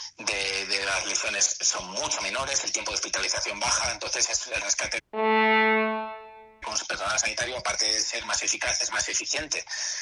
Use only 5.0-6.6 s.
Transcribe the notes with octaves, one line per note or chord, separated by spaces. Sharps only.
A3